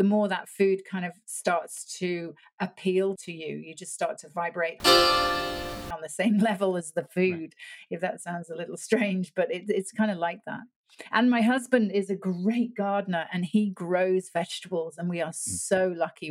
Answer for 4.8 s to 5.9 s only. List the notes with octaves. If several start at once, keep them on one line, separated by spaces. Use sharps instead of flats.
D4 F4 G4 A4 C5 D5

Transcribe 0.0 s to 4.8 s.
more that food kind of starts to appeal to you. You just start to vibrate